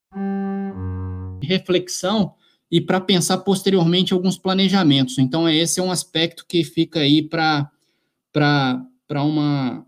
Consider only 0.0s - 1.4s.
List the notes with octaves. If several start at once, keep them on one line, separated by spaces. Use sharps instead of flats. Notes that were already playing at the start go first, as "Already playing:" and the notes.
G3
F#2